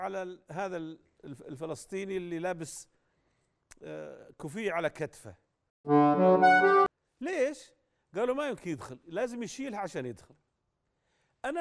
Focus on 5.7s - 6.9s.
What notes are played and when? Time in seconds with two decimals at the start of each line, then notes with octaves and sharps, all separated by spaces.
5.87 D3
6.17 F#3
6.42 F#5
6.63 G4